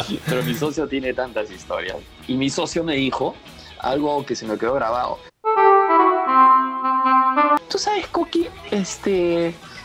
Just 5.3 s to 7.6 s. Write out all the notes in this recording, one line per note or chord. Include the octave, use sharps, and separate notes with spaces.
A4
G4
E4
F#4
C4
C4
C4
D4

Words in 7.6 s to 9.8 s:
Tú sabes, Coqui, este.